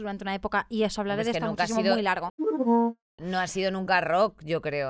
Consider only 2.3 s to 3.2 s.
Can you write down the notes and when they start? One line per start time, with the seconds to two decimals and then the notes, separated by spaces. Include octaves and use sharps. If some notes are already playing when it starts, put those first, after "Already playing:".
2.39 D#4
2.45 A4
2.51 D#4
2.58 C4
2.64 A#3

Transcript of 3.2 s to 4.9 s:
No ha sido nunca rock, yo creo.